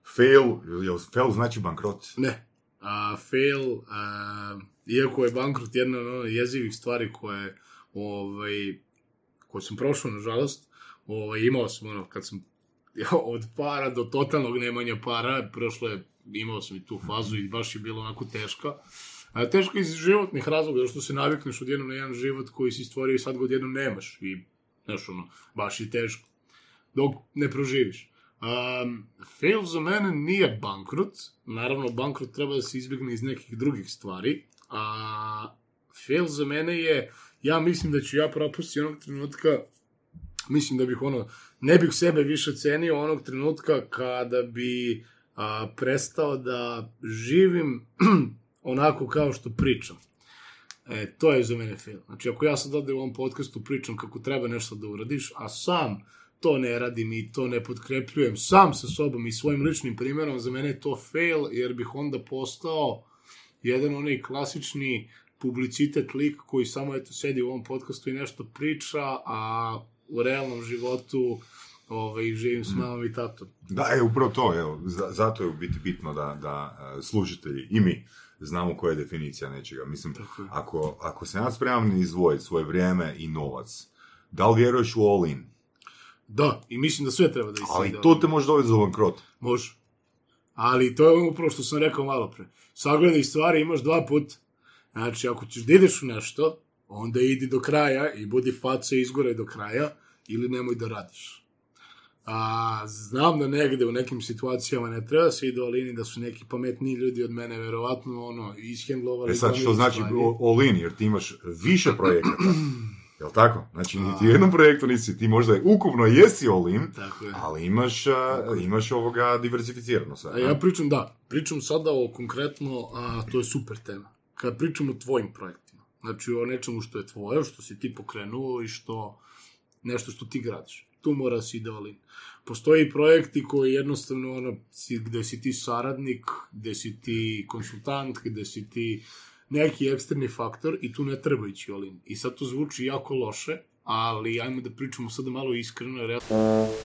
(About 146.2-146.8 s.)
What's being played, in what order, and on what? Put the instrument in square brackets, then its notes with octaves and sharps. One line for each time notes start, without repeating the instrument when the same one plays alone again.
[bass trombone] A2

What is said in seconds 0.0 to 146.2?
fail, jel fail znači bankrot? Ne. A, fail, a, iako je bankrot jedna od ono jezivih stvari koje, ovaj, koje sam prošao, nažalost, ovaj, imao sam ono, kad sam od para do totalnog nemanja para, prošlo je, imao sam i tu fazu i baš je bilo onako teška. A, teška iz životnih razloga, što se navikneš odjednom na jedan život koji si stvorio i sad ga odjednom nemaš. I, znaš, ono, baš je teško. Dok ne proživiš. Um, fail za mene nije bankrot. Naravno, bankrot treba da se izbjegne iz nekih drugih stvari. A fail za mene je, ja mislim da ću ja propustiti onog trenutka, mislim da bih ono, ne bih sebe više cenio onog trenutka kada bi a, prestao da živim onako kao što pričam. E, to je za mene fail. Znači, ako ja sad ovde u ovom podcastu pričam kako treba nešto da uradiš, a sam to ne radim i to ne potkrepljujem sam sa sobom i svojim ličnim primjerom, za mene je to fail, jer bih onda postao jedan onaj klasični publicitet lik koji samo eto sedi u ovom podcastu i nešto priča, a u realnom životu ovaj, živim s mamom i tatom. Da, e, upravo to, evo, za, zato je u biti bitno da, da uh, slušatelji i mi znamo koja je definicija nečega. Mislim, je. ako, ako se ja spreman izdvojiti svoje vrijeme i novac, da li vjeruješ u all in? Da, i mislim da sve treba da Ali iside. to te može dovesti do bankrota. Može. Ali to je ono upravo što sam rekao malo pre. Sagledaj stvari, imaš dva puta. Znači, ako ćeš da ideš u nešto, onda idi do kraja i budi faca i izgoraj do kraja, ili nemoj da radiš. A, znam da negde u nekim situacijama ne treba se ide i da su neki pametniji ljudi od mene verovatno ono, ishendlovali. E sad, što znači stvari. jer ti imaš više projekata. Jel tako? Znači, niti u jednom projektu nisi, ti možda ukupno jesi in, Tako je. ali imaš, a, imaš ovoga diversificirano sad. A ja pričam, da, pričam sada o konkretno, a to je super tema. Kad pričam o tvojim projektima, znači o nečemu što je tvoje, što si ti pokrenuo i što, nešto što ti gradiš. Tu mora da si ide all in. Postoji projekti koji jednostavno, ono, si, gde si ti saradnik, gde si ti konsultant, gde si ti neki eksterni faktor i tu ne treba ići all in. I sad to zvuči jako loše, ali ajmo da pričamo sada malo iskreno, jer ja